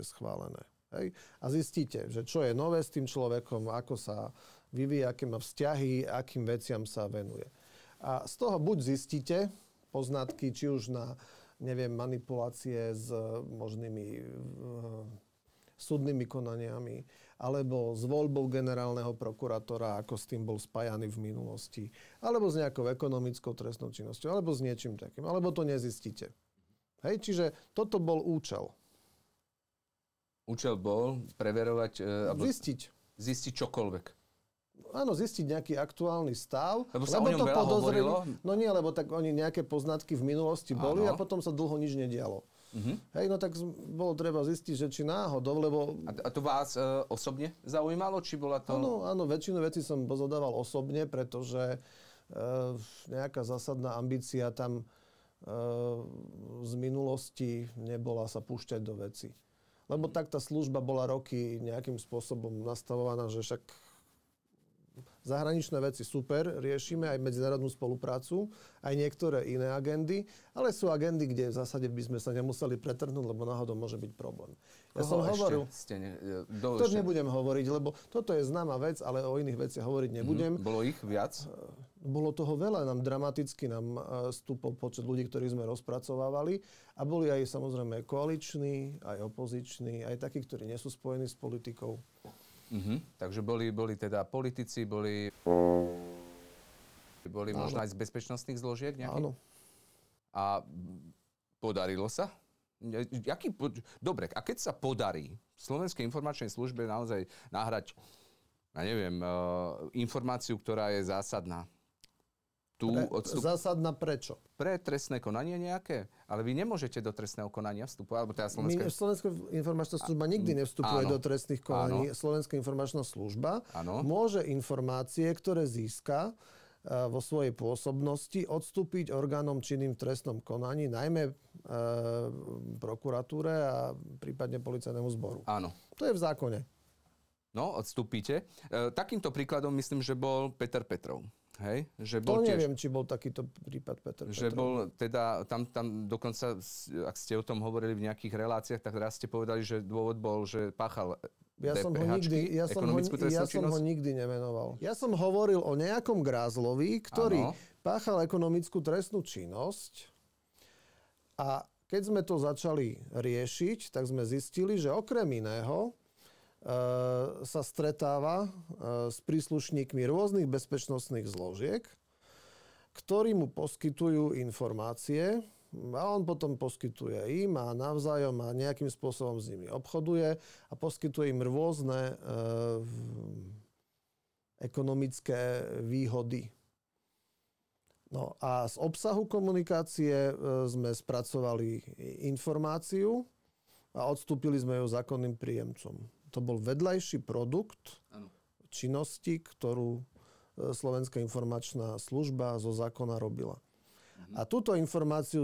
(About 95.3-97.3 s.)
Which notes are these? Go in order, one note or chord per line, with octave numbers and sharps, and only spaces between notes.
F2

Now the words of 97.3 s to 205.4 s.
boli možno aj z bezpečnostných zložiek nejakých? Áno. A podarilo sa? Jaký, dobre, a keď sa podarí Slovenskej informačnej službe naozaj nahrať, ja neviem, uh, informáciu, ktorá je zásadná, tu Pre, odstup... Zásadná prečo? Pre trestné konanie nejaké? Ale vy nemôžete do trestného konania vstupovať? Alebo teda Slovenská... Slovenská informačná služba nikdy nevstupuje áno. do trestných konaní. Áno. Slovenská informačná služba áno. môže informácie, ktoré získa e, vo svojej pôsobnosti odstúpiť orgánom činným v trestnom konaní, najmä e, prokuratúre a prípadne policajnému zboru. Áno. To je v zákone. No, odstúpite. E, takýmto príkladom myslím, že bol Peter Petrov. Hej? Že bol to neviem, či bol takýto prípad Peter Že Petrov. bol teda, tam, tam dokonca, ak ste o tom hovorili v nejakých reláciách, tak raz ste povedali, že dôvod bol, že páchal ja som, ho nikdy, ja, som ho, ja som ho nikdy nemenoval. Ja som hovoril o nejakom Grázlovi, ktorý ano. páchal ekonomickú trestnú činnosť a keď sme to začali riešiť, tak sme zistili, že okrem iného sa stretáva e, s príslušníkmi rôznych bezpečnostných zložiek, ktorí mu poskytujú informácie a on potom poskytuje im a navzájom a nejakým spôsobom s nimi obchoduje a poskytuje im rôzne e, ekonomické výhody. No a z obsahu komunikácie sme spracovali informáciu a odstúpili sme ju zákonným príjemcom to bol vedľajší produkt ano. činnosti, ktorú e, Slovenská informačná služba zo zákona robila. Mhm. A túto informáciu